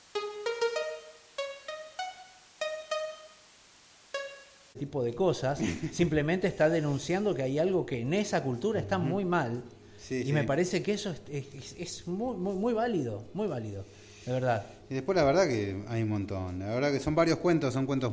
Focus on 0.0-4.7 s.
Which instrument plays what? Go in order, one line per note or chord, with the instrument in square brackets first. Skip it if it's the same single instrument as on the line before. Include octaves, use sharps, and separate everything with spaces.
[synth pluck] G#4
A#4
A#4
D#5
C#5
D#5
F#5
D#5
D#5
C#5